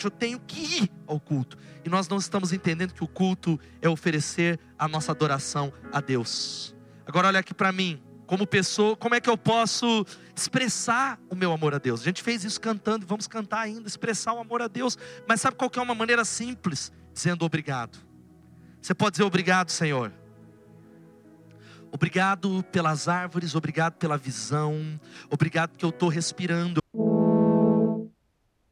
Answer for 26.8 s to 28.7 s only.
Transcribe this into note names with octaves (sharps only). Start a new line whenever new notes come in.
E3 G#3 A3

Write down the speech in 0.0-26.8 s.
Eu tenho que ir ao culto. E nós não estamos entendendo que o culto é oferecer a nossa adoração a Deus. Agora, olha aqui para mim como pessoa, como é que eu posso expressar o meu amor a Deus? A gente fez isso cantando, vamos cantar ainda, expressar o amor a Deus. Mas sabe qual que é uma maneira simples? Dizendo obrigado. Você pode dizer obrigado, Senhor. Obrigado pelas árvores, obrigado pela visão, obrigado porque eu estou respirando.